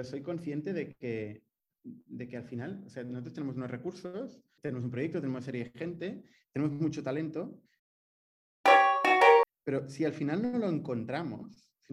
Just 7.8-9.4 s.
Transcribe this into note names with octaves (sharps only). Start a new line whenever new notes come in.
G4 C#5
F#4
G4 A#4 C#5